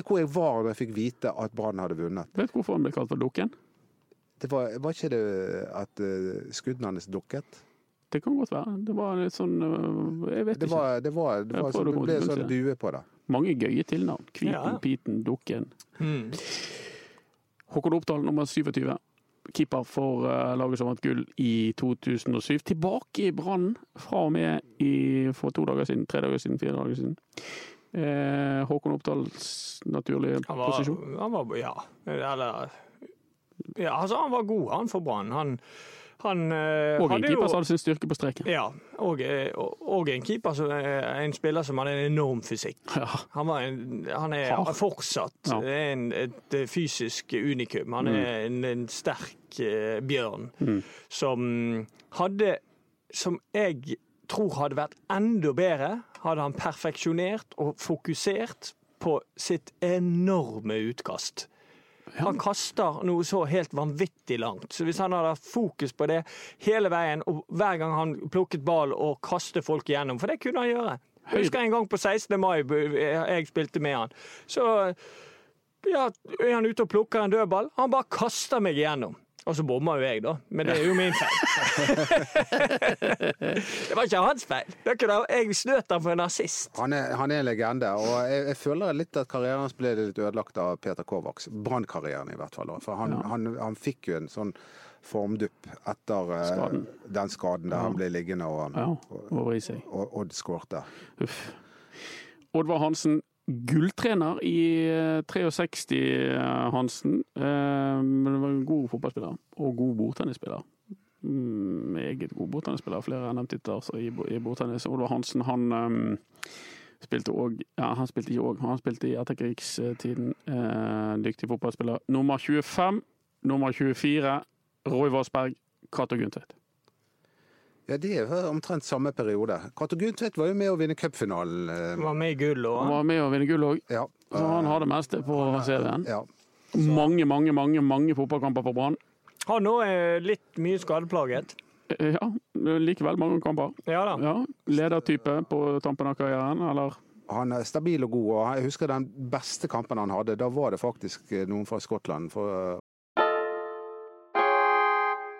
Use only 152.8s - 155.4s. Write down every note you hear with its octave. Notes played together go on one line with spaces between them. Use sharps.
F4 A4 D#5
F4 G#4 C#5 G5 C6